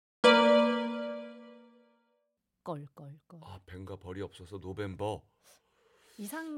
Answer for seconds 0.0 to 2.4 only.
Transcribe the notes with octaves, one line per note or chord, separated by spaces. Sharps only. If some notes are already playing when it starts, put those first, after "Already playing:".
A#3 B4 D5